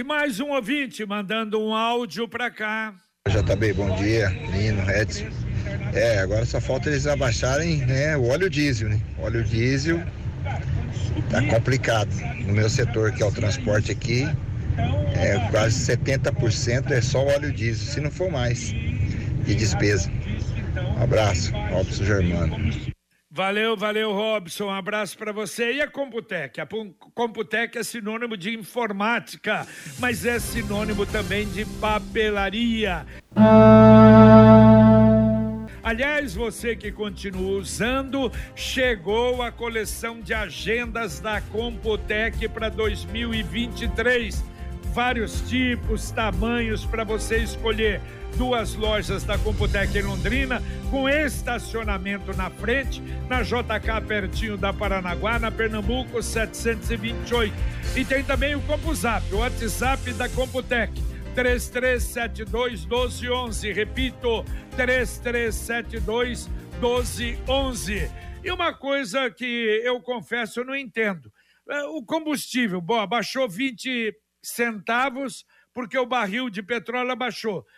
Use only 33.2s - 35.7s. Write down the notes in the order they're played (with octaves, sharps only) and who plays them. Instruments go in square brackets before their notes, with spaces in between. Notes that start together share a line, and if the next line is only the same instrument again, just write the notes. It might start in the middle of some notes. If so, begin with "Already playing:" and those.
[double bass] A#1 A3